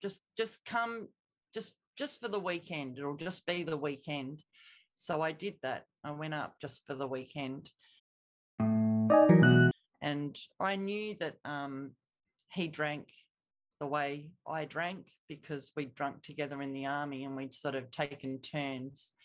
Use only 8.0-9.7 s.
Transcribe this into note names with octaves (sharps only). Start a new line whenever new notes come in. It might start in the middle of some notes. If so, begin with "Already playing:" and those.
A2
D#4 D5 D#5 G#5
E3 F#3 A#4
B2 E3 G#3 F#4 F#6